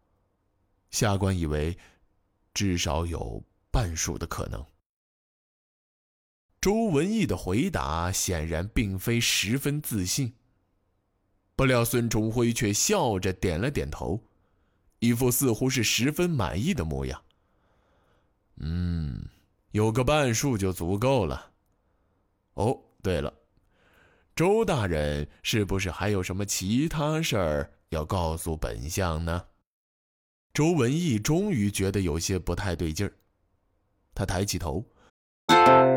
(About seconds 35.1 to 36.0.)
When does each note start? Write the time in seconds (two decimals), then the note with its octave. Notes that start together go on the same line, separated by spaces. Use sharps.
35.49 F4 A4 C5 F#5
35.66 C3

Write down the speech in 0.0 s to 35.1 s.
：“下官以为，至少有半数的可能。”周文义的回答显然并非十分自信，不料孙崇辉却笑着点了点头。一副似乎是十分满意的模样。嗯，有个半数就足够了。哦，对了，周大人是不是还有什么其他事儿要告诉本相呢？周文义终于觉得有些不太对劲儿，他抬起头，